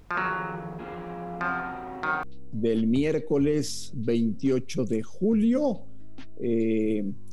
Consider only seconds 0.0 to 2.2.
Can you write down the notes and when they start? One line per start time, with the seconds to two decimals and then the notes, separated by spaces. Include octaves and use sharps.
0.11 F3
0.17 F2 D#3 F#3 A#3 F4 G#4
0.79 F2 D#3 A#3 F4 G#4
1.40 C3 F3 F#3 C#4 F#4
2.03 C3 D#3 F#3 C#4 F#4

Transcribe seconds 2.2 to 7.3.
del miércoles 28 de julio. Eh,